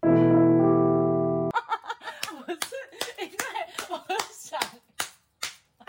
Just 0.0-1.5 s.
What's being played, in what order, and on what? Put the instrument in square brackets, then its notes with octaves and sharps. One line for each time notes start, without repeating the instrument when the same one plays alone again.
[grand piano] E2 B2 A3 E4
E4
G4